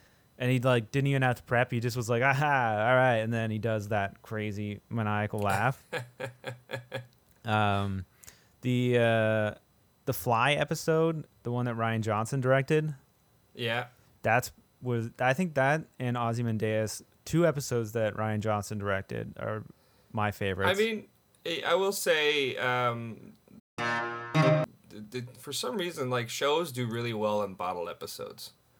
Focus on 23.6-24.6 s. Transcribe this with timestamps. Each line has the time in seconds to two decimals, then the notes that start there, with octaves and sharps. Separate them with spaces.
23.78 A#2
24.34 D#3
24.42 C3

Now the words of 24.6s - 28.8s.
th- th- for some reason, like shows do really well in bottle episodes.